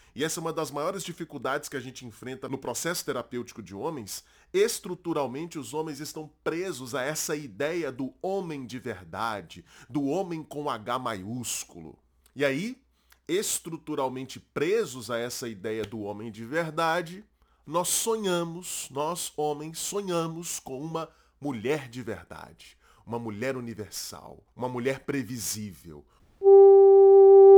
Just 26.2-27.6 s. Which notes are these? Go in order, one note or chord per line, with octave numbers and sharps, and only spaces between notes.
G4